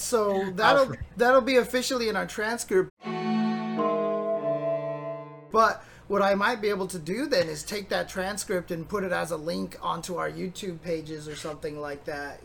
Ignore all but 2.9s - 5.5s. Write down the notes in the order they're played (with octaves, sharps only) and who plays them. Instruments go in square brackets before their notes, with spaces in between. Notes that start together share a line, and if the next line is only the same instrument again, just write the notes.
[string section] E3 A3 F#4
[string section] G#3 [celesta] D#4 A#4 C6 [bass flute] E5
[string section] D3